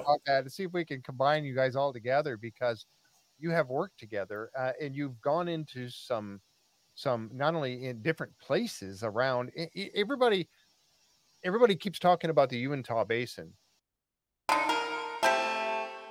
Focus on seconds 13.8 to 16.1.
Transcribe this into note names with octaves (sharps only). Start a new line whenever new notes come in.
D3 D#4
A#4
A3 C4 G4